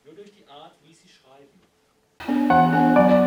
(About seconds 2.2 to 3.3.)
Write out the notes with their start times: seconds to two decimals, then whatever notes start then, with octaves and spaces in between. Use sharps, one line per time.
2.28 B3 D4
2.50 E3 F#5
2.73 B3 D4
2.96 F#3 D5